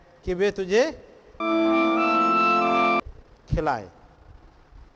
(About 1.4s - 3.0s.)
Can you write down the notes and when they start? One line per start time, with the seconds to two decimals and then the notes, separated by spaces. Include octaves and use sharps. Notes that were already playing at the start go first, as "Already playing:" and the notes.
Already playing: A3 E4 D6
1.48 D4
1.64 C4
1.81 A#3
1.97 A3 E6
2.12 F3
2.28 F3
2.45 D3
2.61 C3 D6
2.77 D3